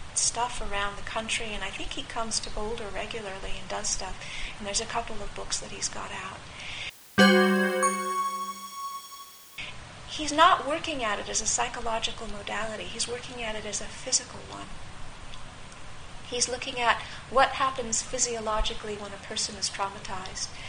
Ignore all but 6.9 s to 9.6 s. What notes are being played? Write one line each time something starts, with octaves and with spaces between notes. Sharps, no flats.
G3 F#4 C5 G#6
C#6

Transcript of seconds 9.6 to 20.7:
he's not working at it as a psychological modality, he's working at it as a physical one. He's looking at what happens physiologically when a person is traumatized